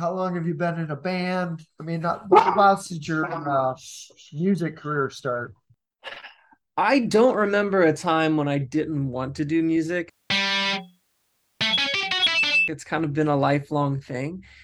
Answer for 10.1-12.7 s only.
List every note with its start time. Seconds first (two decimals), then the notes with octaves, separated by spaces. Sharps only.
10.31 G3
11.61 A3
11.78 C#4
11.94 G4
12.12 F#4
12.27 E4
12.43 D4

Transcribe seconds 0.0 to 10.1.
How long have you been in a band? I mean, what about since your uh, music career start? I don't remember a time when I didn't want to do music.